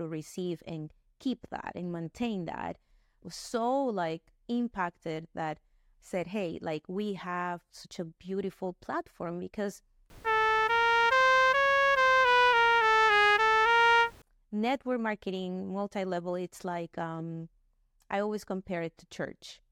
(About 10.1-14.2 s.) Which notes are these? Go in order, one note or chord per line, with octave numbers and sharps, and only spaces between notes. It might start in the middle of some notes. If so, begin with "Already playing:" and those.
A4
A#4
C5
C#5
C5
B4
A#4
A4
G#4
A4
A#4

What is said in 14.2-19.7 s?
network marketing, multi-level, it's like um I always compare it to church.